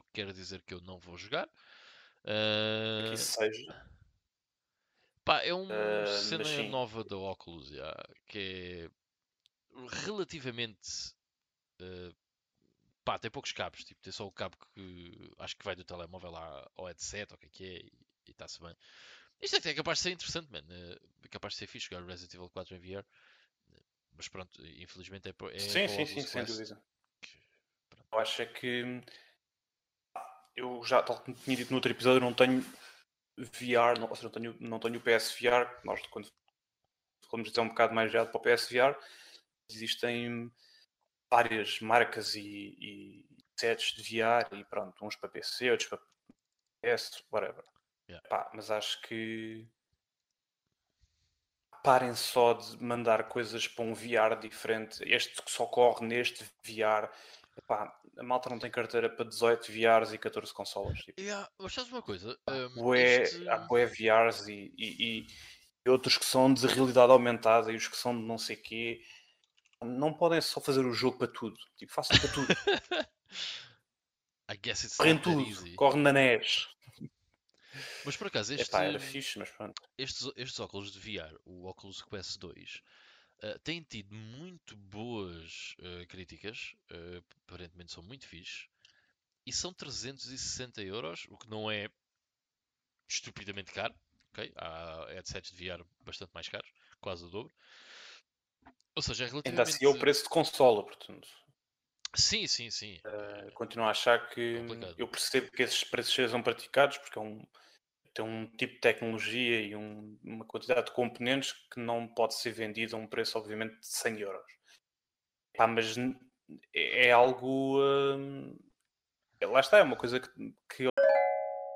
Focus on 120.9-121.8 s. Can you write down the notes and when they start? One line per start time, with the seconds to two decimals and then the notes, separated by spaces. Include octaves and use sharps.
120.97 C#5
121.03 D#5
121.09 G#5
121.15 F#5